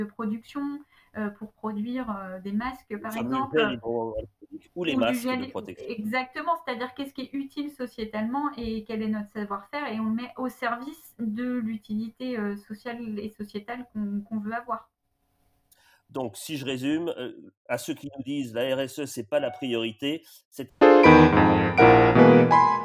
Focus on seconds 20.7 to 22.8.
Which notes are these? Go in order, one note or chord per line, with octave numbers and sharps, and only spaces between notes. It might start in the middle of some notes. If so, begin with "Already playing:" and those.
D4 F4 G#4 A4 C5
E2 D#3 B4 B5 D7
F2 G#2
A#1 F3 E4 A#4 F#5 D7
B2 E3 G#3 A#3 B4
G#5 B5 C6